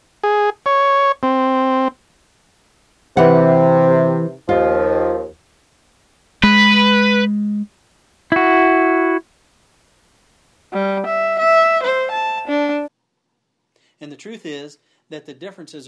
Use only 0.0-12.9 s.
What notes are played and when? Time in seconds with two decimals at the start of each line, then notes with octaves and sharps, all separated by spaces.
0.24 G#4
0.66 C#5
1.23 C4
3.17 C3 E3 F#5
4.49 D#2 F3 F4
6.43 G#3 B4
8.32 E4 F#4
10.73 G3
11.06 E5
11.39 E5
11.83 C5
12.11 A5
12.47 D4